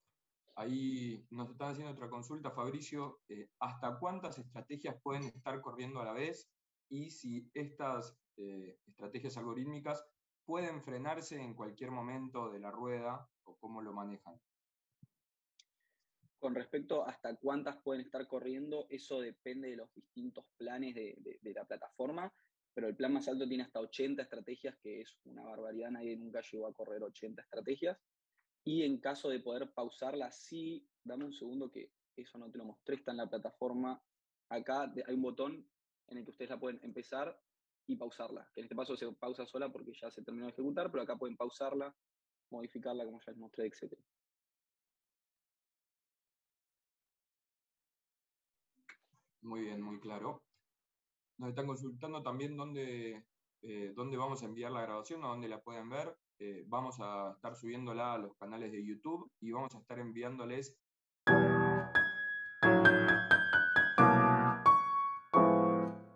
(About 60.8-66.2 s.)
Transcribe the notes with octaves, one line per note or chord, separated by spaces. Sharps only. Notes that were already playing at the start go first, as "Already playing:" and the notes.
F#1 E2 B2 G3 G#6
G#6
A#1 A2 F#3 G#6
G6
G#6
G6
F#6
G#6
C2 B2 F#3 A#3 D6
C#6
A2 F3 G#3 B3 E4 C#6